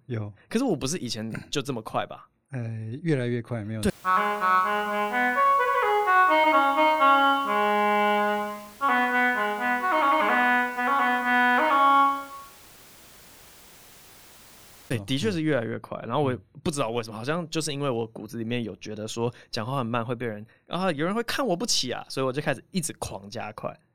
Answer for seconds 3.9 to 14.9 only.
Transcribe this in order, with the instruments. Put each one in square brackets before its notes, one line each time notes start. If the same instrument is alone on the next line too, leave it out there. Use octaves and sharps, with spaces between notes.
[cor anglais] F#3
G#3
F#3
G#3
G#3
B3
C#5
B4
C#5
B4
G#4
F#4
D#4
D#4
C#4
D#4
C#4
G#3
C#4
B3
B3
G#3
B3
F#4
D#4
C#4
D#4
G#3
B3
B3
C#4
B3
B3
D#4
C#4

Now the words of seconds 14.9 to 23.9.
对，的确是越来越快。然后我也不知道为什么，好像就是因为我骨子里面有觉得说讲话很慢会被人，然后有人会看我不起啊，所以我就开始一直狂加快。